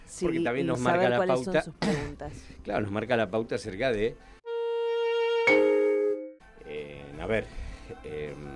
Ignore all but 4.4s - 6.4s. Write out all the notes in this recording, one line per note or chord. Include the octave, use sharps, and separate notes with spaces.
A#4
D#4 G#4 C5 C#7